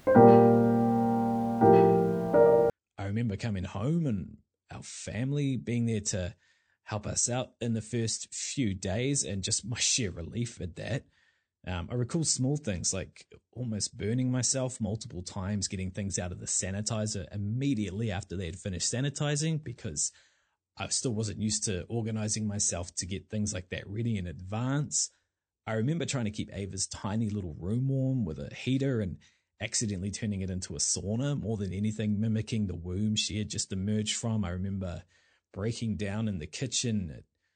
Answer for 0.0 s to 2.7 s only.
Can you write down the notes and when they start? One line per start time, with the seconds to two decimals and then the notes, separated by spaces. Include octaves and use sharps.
0.07 C5
0.15 A#2 G3 G4 A#4
1.61 A2 F3 G4 A#4
2.33 A#4 D5
2.46 D5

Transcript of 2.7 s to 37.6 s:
I remember coming home and our family being there to help us out in the first few days and just my sheer relief at that. Um, I recall small things like almost burning myself multiple times, getting things out of the sanitizer immediately after they had finished sanitizing because I still wasn't used to organizing myself to get things like that ready in advance. I remember trying to keep Ava's tiny little room warm with a heater and accidentally turning it into a sauna more than anything, mimicking the womb she had just emerged from. I remember breaking down in the kitchen at